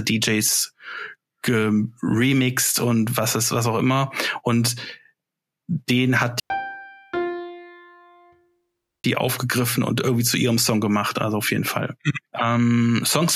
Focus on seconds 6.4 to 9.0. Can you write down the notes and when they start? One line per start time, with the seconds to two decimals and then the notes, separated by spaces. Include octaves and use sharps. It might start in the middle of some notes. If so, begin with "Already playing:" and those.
6.50 G5
7.13 F4